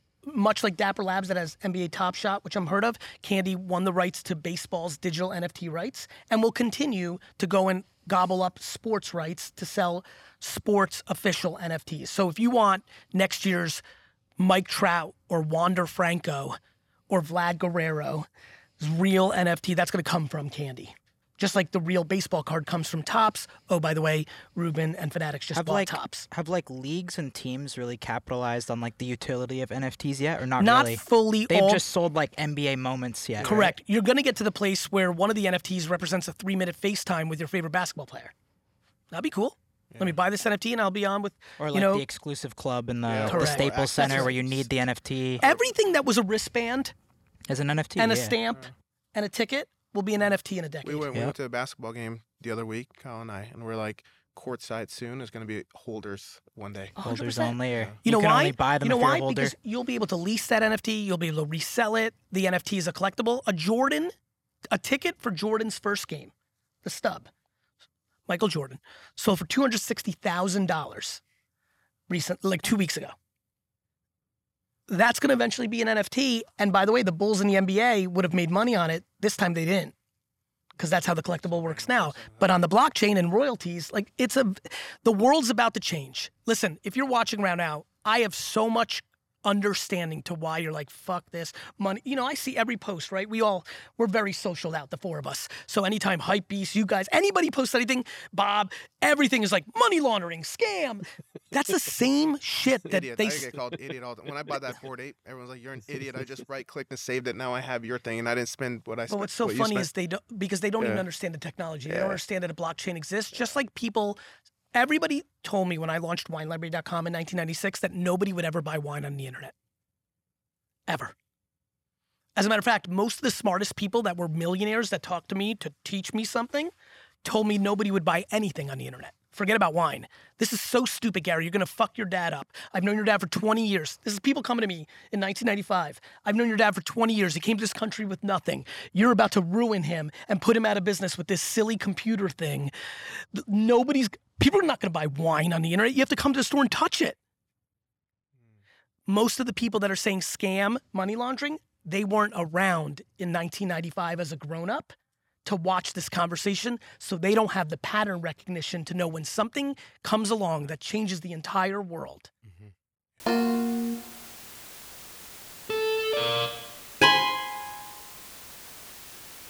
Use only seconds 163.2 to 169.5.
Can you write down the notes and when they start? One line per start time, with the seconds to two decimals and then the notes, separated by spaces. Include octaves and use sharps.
163.26 A#3 F4 F#4
165.70 A4
166.13 A#4 D5
167.01 G#5 B5 C6